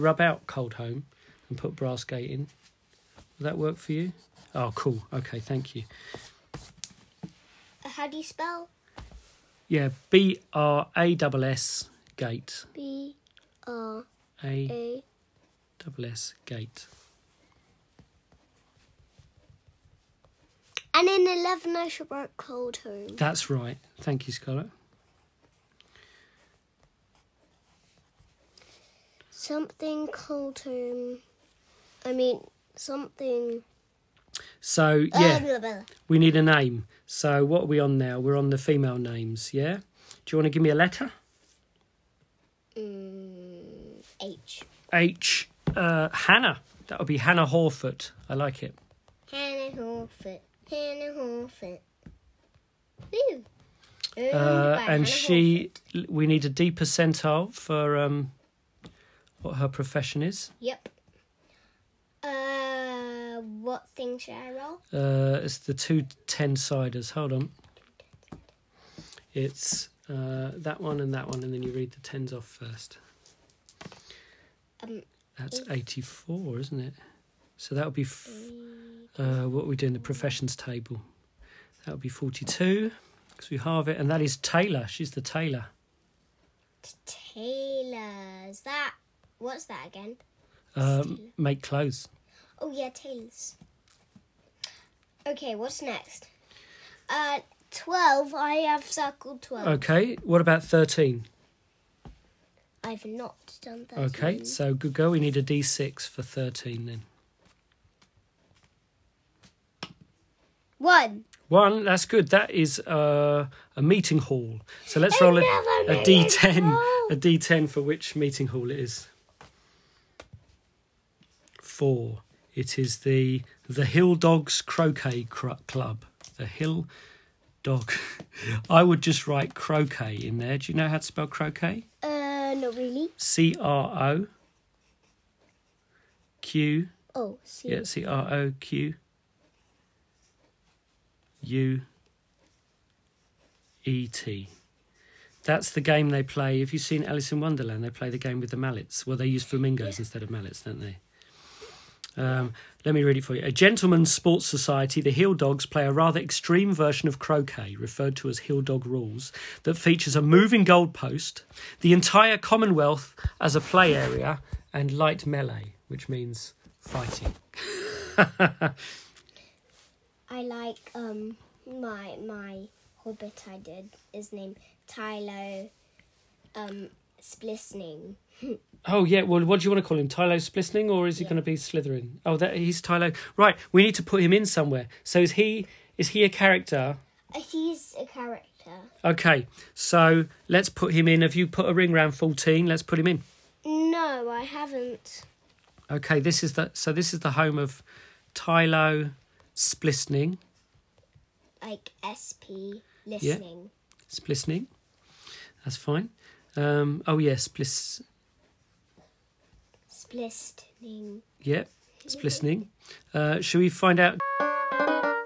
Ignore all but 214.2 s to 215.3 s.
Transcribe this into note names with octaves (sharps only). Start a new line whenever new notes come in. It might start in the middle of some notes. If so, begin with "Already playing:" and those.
Already playing: C#5
D4
C#4 C5
D4
C#4 D#4 B4
D4 A#4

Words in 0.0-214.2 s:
rub out Cold Home and put Brassgate in? Will that work for you? Oh, cool. Okay, thank you. Uh, How do you spell? Yeah, B R A double S gate. B R A double S gate. And in eleven, I should write cold home. That's right. Thank you, Scarlett. Something cold home. I mean something. So yeah, oh, blah. we need a name. So what are we on now? We're on the female names. Yeah. Do you want to give me a letter? Mm, H. H. Uh, Hannah. That would be Hannah Hawfoot. I like it. Hannah Hallfoot. Hannah Hallfoot. Woo. Owned Uh, and Hannah she, we need a D percentile for um, what her profession is. Yep. Uh, what thing should I roll? Uh, it's the two ten siders. Hold on. It's uh, that one and that one, and then you read the tens off first. Um, That's 84, isn't it? So that would be f- uh, what we do in the professions table. That would be 42 because we halve it, and that is tailor. She's the tailor. Tailors. That. What's that again? Um, make clothes. Oh yeah, tailors. Okay, what's next? Uh, twelve. I have circled twelve. Okay, what about 13? I've not done thirteen. Okay, so good go. We need a d6 for 13 then. One. One, that's good. That is uh, a meeting hall. So let's roll a, a meeting d10, hall. a d10 for which meeting hall it is. Four. It is the the Hill Dogs Croquet Club. The Hill Dog. I would just write croquet in there. Do you know how to spell croquet? Uh, not really. C R O Q. Oh, see. Yeah, C R O Q U E T. That's the game they play. If you've seen Alice in Wonderland, they play the game with the mallets. Well, they use flamingos instead of mallets, don't they? Um, let me read it for you. A gentleman's sports society, the Hill Dogs, play a rather extreme version of croquet, referred to as Hill Dog rules, that features a moving goalpost, the entire Commonwealth as a play area, and light melee, which means fighting. I like um my my hobbit I did is named Tylo um Splisning. Oh yeah, well, what do you want to call him? Tylo Splisning, or is he Yeah. going to be Slytherin? Oh, that he's Tylo. Right, we need to put him in somewhere. So is he? Is he a character? Uh, he's a character. Okay, so let's put him in. Have you put a ring round fourteen? Let's put him in. No, I haven't. Okay, this is the so this is the home of Tylo Splisning. Like SP listening. Yeah. Splisning. That's fine. Um, oh yes, Splis. Splistening. Yep, Splisning. Uh, shall we find out?